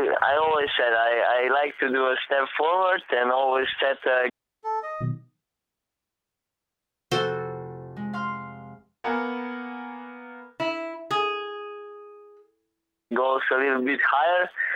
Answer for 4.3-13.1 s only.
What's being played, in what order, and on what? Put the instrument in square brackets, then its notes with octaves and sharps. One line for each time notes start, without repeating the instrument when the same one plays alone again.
[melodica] A4
D#5
[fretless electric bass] B2 D#3 F#3
[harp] F1 [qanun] F#4 A4 C5
[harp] G#3
F5 C6 F6
[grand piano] A#3 B3 A#4 F#5 G#5 A#5
[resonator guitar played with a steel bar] E4
G#4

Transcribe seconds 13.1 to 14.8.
goals a little bit higher.